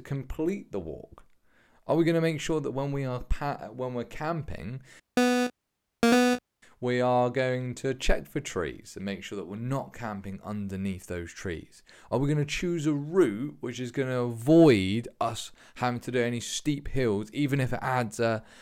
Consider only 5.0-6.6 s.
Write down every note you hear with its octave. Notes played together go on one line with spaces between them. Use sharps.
B3
A#3
B3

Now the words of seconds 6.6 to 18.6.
we are going to check for trees and make sure that we're not camping underneath those trees? Are we going to choose a route which is going to avoid us having to do any steep hills, even if it adds a